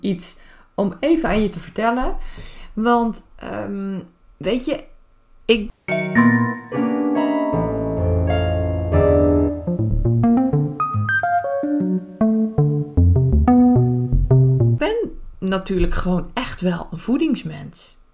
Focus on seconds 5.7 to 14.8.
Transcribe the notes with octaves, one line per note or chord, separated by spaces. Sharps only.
D#3 F#3 E5 C#7
A#2 A#3 B3 E4 C6 A6 A#6
A#3 B3 C#4 D4 G4 B4
C#5 D#5 E5 A#5 B5
A1
F2 G5
C#5 D#5 F5
G1 E2 D4 D5 D#5 E6
F3
A2
D1
A#2
A#3
C4
D3
D#6
G#2
G6
F5
C#5
D4
F#3
A3
D3
F2
C3
D2
B3
B2
F1
C3
A#2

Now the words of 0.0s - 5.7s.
iets om even aan je te vertellen. Want um, weet je, ik